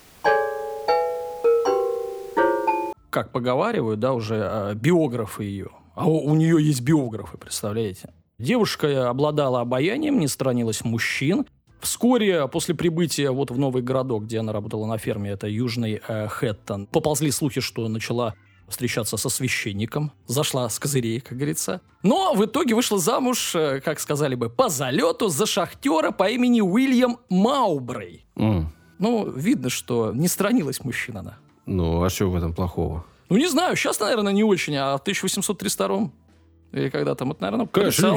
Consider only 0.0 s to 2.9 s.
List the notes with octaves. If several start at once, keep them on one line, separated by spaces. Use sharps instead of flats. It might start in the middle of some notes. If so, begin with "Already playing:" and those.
G#4 A4 C#5 D5 G#5 C6
B4 E5 G#5
A#4
F#4 G4 B4 G5 C6
E4 F4 G#4 C5 C#5
A5